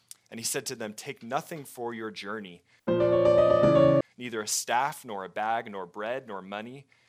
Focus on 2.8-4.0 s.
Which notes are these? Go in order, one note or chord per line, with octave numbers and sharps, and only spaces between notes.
A#2 F3 C5
D5
C#5
D5
D#5
D5
C#3 E3 D5
C#5